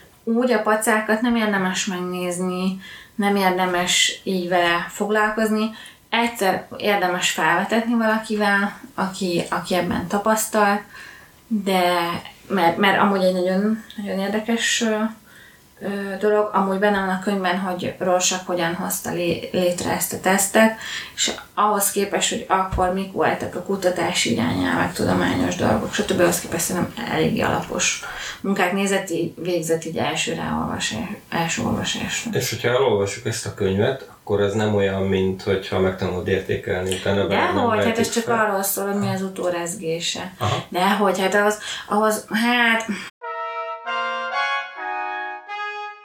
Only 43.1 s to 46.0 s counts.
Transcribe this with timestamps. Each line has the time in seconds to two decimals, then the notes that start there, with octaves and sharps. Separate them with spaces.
43.23 A#4 E5
43.87 A#3 C5 F5
44.31 C#5 F5 F#5 G#5 C#6
44.77 D#4 F#4 G#5
45.47 G#4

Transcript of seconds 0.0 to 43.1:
úgy a pacákat nem érdemes megnézni, nem érdemes így vele foglalkozni, egyszer érdemes felvetetni valakivel, aki, aki ebben tapasztalt, de mert, mert amúgy egy nagyon, nagyon érdekes dolog. Amúgy benne van a könyvben, hogy Rorschach hogyan hozta létre ezt a tesztet, és ahhoz képest, hogy akkor mik voltak a kutatási irányelvek, tudományos dolgok, stb. ahhoz képest szerintem eléggé alapos munkák nézett, így, végzett így első ráolvasás, első olvasásra. És hogyha elolvasjuk ezt a könyvet, akkor ez nem olyan, mint hogyha megtanulod értékelni utána. Dehogy, hát ez csak fel. arról szól, hogy mi az utórezgése. Dehogy, hát az, ahhoz, hát